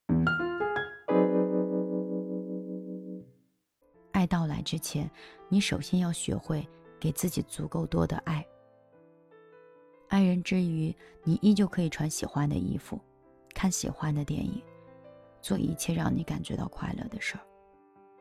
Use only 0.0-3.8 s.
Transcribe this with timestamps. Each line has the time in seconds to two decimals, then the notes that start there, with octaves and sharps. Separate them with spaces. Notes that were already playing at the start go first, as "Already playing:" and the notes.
0.09 E2
0.27 F6
0.39 F4
0.60 G#4
0.76 G#6
1.08 F#3 C4 D#4 G#4 B4 D5